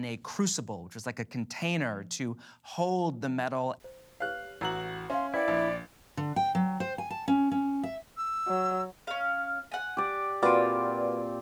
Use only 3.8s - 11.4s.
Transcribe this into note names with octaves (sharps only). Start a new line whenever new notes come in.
C5
G4 B4 C#5 F5 F#6
A1 F#4 B4 A#5 E6 F#7
C#4 E5 F5 C6
E4 B4 C5 D5 G5
A#1
D3
G5
F#3
C5
G#5
A5
C#4
C#4
E5
E6
F#3
C#4 F5
F#5 G#5
G4 D5
A#2 A#3 C4 F4 F#4 B4 D5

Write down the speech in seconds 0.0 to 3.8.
a crucible, which was like a container to hold the metal